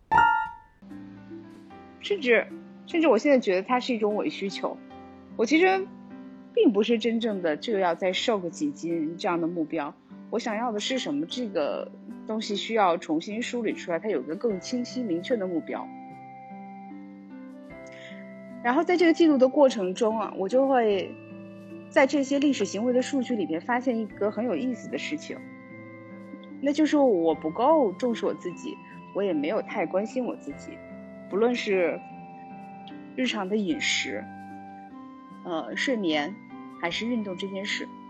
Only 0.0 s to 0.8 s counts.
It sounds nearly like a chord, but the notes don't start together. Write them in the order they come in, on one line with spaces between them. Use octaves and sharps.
A5 A#5 F6